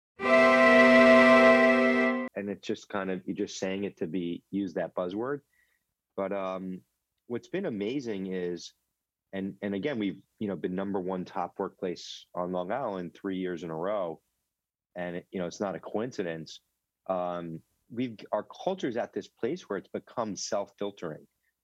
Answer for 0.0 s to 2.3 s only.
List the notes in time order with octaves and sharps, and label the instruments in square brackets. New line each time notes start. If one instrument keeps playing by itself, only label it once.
[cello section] B3 G4 A#4 C5 E5